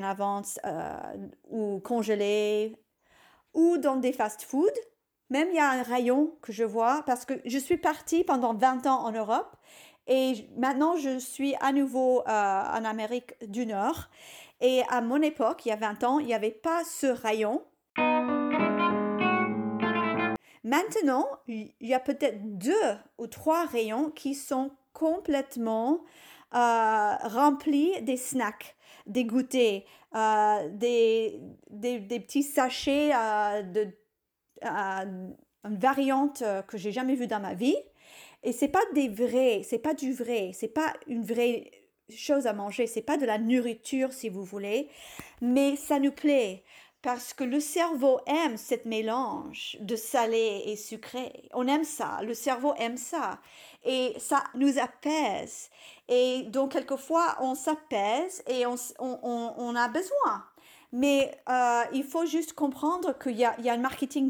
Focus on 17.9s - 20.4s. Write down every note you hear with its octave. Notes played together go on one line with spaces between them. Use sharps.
B3 D#4
D4
D#4
G#3 E4
F4
G#3
A2 F#4
A2
A3 F4
F4
E4
A2 F4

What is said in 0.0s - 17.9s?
avance euh, ou congelés ou dans des fast-foods. Même il y a un rayon que je vois parce que je suis partie pendant 20 ans en Europe et maintenant je suis à nouveau euh, en Amérique du Nord. Et à mon époque, il y a 20 ans, il n'y avait pas ce rayon.